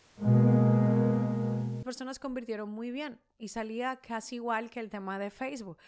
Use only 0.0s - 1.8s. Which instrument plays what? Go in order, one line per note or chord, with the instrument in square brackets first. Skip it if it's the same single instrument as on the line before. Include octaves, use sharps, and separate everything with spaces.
[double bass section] B2 G#3 A#3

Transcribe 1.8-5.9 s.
personas convirtieron muy bien y salía casi igual que el tema de Facebook,